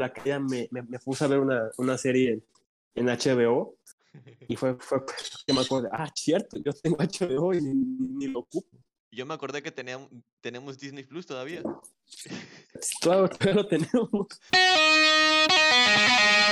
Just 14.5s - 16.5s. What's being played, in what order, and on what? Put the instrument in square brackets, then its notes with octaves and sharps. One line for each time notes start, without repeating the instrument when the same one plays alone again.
[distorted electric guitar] F#4
D#4
F#4
D#4
B3
G#3
G#3
B3
G#3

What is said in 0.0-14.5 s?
la caída me, me, me puse a ver una, una serie en, en HBO y fue, fue que me acordé, ah, cierto, yo tengo HBO y ni, ni lo ocupo. Yo me acordé que teníamos, tenemos Disney Plus todavía. Todavía, todavía lo tenemos.